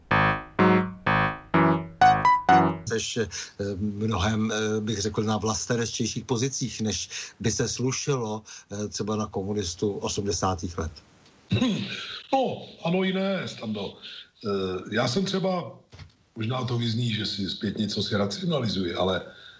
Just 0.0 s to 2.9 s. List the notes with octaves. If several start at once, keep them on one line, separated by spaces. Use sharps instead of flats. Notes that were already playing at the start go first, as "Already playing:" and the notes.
G#1
G#2 F#3
G#1
F#2 E3
G#1 F#5
B5
F#2 E3 F#5